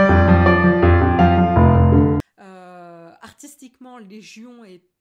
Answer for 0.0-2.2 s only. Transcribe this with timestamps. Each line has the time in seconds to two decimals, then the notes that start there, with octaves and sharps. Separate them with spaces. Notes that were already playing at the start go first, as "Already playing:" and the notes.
Already playing: G3 D5
0.09 F2
0.28 F3
0.46 F3 D5
0.64 F3
0.82 F2
1.01 F2
1.19 F3 F5
1.38 F3
1.56 F1
1.74 F1
1.92 D3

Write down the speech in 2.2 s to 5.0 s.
artistiquement, Légion est